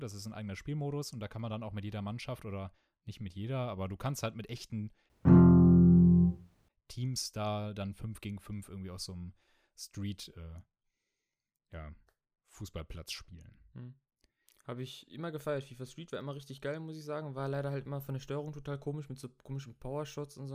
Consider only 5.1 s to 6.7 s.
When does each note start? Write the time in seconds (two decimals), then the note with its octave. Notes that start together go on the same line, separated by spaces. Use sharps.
5.25 F2 C3 D#3 F3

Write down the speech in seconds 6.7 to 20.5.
Teams da dann 5 gegen 5 irgendwie aus so einem Street, äh, ja, Fußballplatz spielen. Hm. Habe ich immer gefeiert. FIFA Street war immer richtig geil, muss ich sagen. War leider halt immer von der Steuerung total komisch mit so komischen Powershots und so